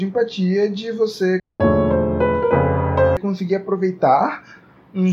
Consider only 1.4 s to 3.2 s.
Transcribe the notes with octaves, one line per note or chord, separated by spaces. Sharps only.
E1 D#2 D3 F3 A3 C#5
C5
B4
A#4
F1 F2 C#3 B4
C5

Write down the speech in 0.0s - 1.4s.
empatia de você